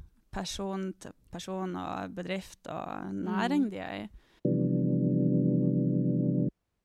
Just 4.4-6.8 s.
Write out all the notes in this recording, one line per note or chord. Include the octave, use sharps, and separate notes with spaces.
C3 E3 F3 G3 B3 D4